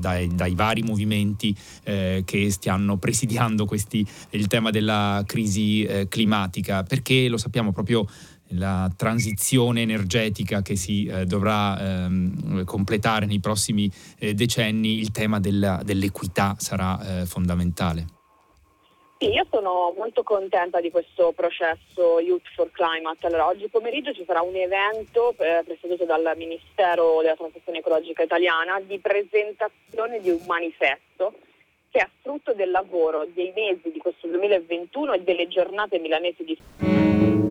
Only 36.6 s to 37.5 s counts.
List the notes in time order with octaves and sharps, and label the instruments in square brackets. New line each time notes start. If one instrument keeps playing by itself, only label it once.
[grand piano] G#2 [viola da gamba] F#3 G#3
[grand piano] G#2
G#2
A2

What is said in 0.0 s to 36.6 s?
dai, dai, vari movimenti eh, che stiano presidiando questi, il tema della crisi eh, climatica perché lo sappiamo proprio la transizione energetica che si eh, dovrà ehm, completare nei prossimi eh, decenni, il tema della, dell'equità sarà eh, fondamentale. Sì, io sono molto contenta di questo processo Youth for Climate. Allora, oggi pomeriggio ci sarà un evento eh, presieduto dal Ministero della Transizione Ecologica Italiana di presentazione di un manifesto che è frutto del lavoro dei mesi di questo 2021 e delle giornate milanesi di